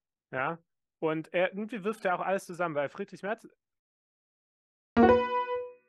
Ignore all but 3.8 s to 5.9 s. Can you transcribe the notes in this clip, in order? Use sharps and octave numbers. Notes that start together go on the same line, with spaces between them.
A#3
F#4
B4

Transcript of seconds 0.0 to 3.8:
Ja. Und er irgendwie wirft er auch alles zusammen, weil Friedrich Merz,